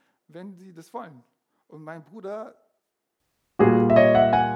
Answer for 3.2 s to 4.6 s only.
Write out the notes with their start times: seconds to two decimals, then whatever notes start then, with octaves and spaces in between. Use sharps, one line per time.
3.59 A#2 G3 F#4 G#4
3.90 E5
3.96 C#5 D#5
4.15 E5 F#5
4.33 F#5 G#5